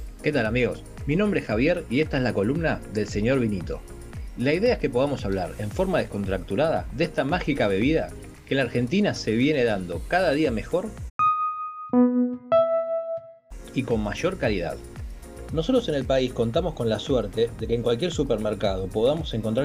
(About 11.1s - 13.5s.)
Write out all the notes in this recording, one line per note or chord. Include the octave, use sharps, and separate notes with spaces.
D#6
B3
E5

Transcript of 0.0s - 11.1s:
¿Qué tal amigos? Mi nombre es Javier y esta es la columna del señor Vinito. La idea es que podamos hablar en forma descontracturada de esta mágica bebida que en la Argentina se viene dando cada día mejor